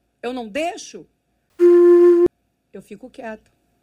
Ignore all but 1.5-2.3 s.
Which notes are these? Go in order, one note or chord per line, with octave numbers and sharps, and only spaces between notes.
F4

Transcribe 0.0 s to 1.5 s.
eu não deixo,